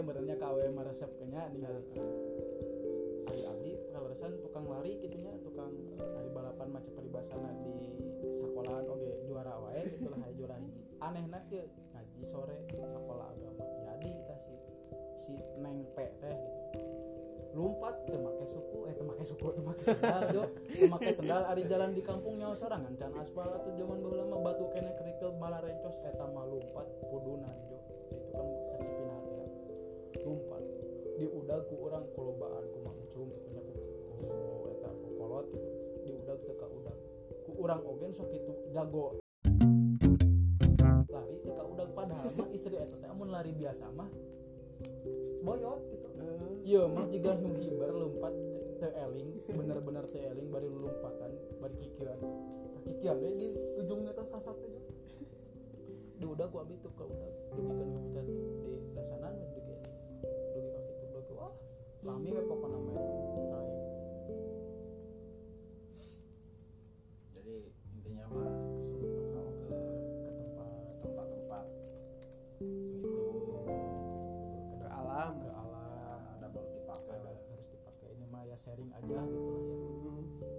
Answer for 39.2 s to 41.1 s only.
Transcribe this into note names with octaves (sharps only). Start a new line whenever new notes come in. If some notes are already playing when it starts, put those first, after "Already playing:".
C#2 G2
B2 A#3
F#1 C2 F2 C#4
F2
G1 E2 C3
D#2 C3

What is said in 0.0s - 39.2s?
merenya ka awewe mah resep nya ningali Ari abdi kaleresan tukang lari gitunya tukang eh, hari balapan macam peribasana di sekolahan oge juara wae gitu lah juara hiji anehna kieu ngaji sore sekolah agama jadi tah si si neng P teh gitu lumpat teu suku eh teu suku teu make sendal jo sendal ari jalan di kampung nyawa sorangan aspal atuh zaman baheula mah batu kene kerikil bala rencos eta mah lumpat kudunan jo itu kan kacipin hati ya di udag ku orang kolobaan ku mangcung punya ku ku eta ku kolot gitu di udag teu ka urang ogen sok itu jago